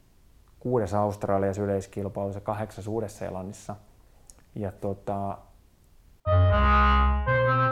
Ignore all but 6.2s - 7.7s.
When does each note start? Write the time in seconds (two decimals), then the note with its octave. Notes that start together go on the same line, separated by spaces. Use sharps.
6.26 F#2 D#5
6.51 C2 G#3
7.27 B2 C5
7.47 C4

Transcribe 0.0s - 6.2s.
kuudes Australiassa yleiskilpailussa, kahdeksas Uudessa-Seelannissa. Ja tota,